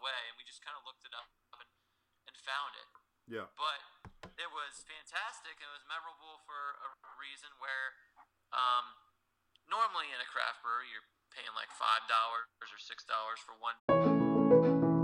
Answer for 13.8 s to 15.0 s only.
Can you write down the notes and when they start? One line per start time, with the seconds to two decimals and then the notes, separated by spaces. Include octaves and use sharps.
13.88 E3 C#5
14.05 A3 C#4
14.20 E3
14.35 A3 C#4
14.50 E3 B4
14.66 C#4
14.82 E3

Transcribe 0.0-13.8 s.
way, and we just kind of looked it up and, and found it yeah, but it was fantastic and it was memorable for a reason where um, normally in a craft brewery you're paying like five dollars or six dollars for one